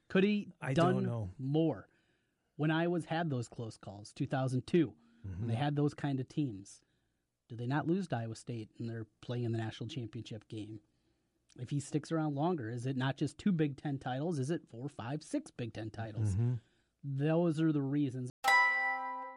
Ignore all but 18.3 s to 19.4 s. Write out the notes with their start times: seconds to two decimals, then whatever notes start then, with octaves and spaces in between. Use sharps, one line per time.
18.44 C4 B5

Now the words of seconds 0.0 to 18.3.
Could he I done don't know. more? When Iowa's had those close calls, 2002, when they had those kind of teams, did they not lose to Iowa State and they're playing in the national championship game? If he sticks around longer, is it not just two Big Ten titles? Is it four, five, six Big Ten titles? Mhm. Those are the reasons.